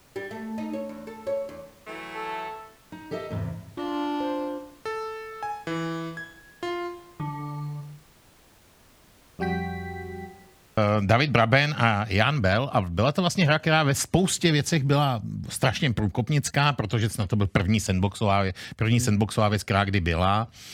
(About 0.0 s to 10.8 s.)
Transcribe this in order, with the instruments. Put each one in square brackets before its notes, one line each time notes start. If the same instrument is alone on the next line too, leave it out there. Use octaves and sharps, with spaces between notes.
[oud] G3
A3
D#4
C#5
E2
A4
C#5
E2
[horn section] E3 F#3 A3
[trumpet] A4
[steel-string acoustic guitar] D#4
G4 A4 A#4 D#5 E5
E2 G#2 C3
[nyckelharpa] D4 [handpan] F4
[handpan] C5
[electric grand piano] A4
G#5
E3
G#6
F4
[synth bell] D3
[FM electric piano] F2 G3 F#4 G5 B6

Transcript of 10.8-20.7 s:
David Braben a Jan Bell a byla to vlastně hra, která ve spoustě věcech byla strašně průkopnická, protože snad to byl první sandboxová, první sandboxová věc, která kdy byla.